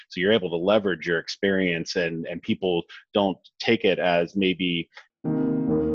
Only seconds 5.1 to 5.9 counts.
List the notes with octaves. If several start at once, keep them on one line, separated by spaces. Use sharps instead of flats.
C3 D#3 A#3
D#2 D#3 A#3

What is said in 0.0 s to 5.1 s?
So you're able to leverage your experience, and, and people don't take it as maybe